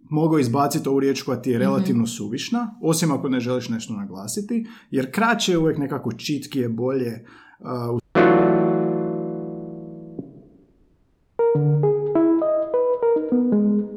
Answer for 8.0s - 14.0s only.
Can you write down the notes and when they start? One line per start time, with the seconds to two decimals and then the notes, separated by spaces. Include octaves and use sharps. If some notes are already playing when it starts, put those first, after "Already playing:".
8.15 E3 F#3 A3 D4 F4 F#4
11.39 A#4
11.55 D3
11.83 G#4
12.15 E4
12.42 D#5
12.74 B4
13.03 A#4
13.16 D#4
13.32 B3
13.52 G#3